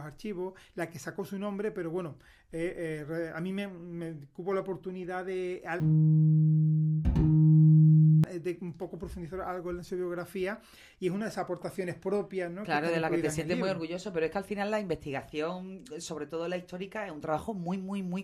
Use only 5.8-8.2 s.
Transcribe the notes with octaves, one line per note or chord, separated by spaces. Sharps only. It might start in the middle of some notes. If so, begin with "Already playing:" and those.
Already playing: D#3
F3
D#3